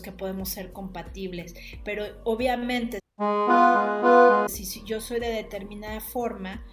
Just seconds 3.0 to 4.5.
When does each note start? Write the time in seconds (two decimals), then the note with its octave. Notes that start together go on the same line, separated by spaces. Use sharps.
3.19 G#3
3.47 B3 F4 B4
3.74 G#3
4.02 B3 F4 B4
4.29 G#3